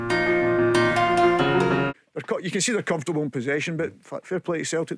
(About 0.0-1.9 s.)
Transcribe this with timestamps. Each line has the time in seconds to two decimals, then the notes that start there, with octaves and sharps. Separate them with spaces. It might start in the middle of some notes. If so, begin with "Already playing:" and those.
Already playing: A#2
0.10 F3 D#4
0.26 F3
0.42 A#2
0.58 A#2
0.74 A#2 D#4
0.91 A#2
0.96 F4
1.07 F3
1.17 F4
1.23 F3
1.39 C#3 F#4
1.55 F#3
1.60 A#4
1.71 C#3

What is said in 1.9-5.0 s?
They're, co- you can see they're comfortable in possession, but fa- fair play to Celtic,